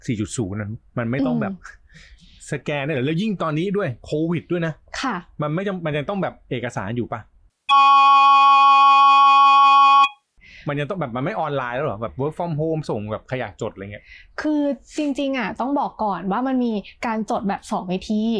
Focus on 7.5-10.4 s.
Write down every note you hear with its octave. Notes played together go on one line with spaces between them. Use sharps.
G#5 C#6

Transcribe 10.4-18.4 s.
มันยังต้องแบบมันไม่ออนไลน์แล้วหรอแบบ work from home ส่งแบบอยากจดอะไรเงี้ย คือจริง ๆอะต้องบอกก่อนว่ามันมี การจดแบบ 2 วิธี